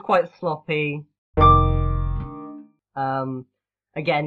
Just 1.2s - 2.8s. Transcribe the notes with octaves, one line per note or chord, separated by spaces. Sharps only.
F1 D#3 D6
A3 D4